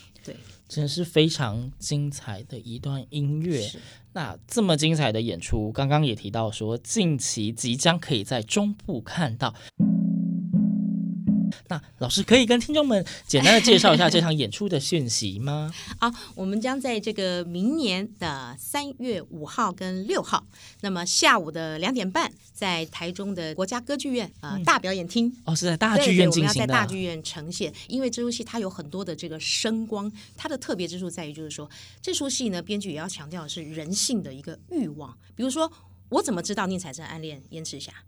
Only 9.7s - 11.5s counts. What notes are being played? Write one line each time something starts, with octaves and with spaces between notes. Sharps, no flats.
F3 G#3 C4
F3 G#3 C4
F3 G#3 C4